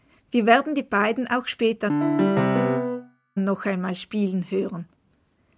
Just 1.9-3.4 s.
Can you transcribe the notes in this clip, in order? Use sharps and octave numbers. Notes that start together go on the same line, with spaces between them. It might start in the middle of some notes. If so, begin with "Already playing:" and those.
Already playing: D3
E4
G3
C3
B3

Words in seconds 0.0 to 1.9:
Wir werden die beiden auch später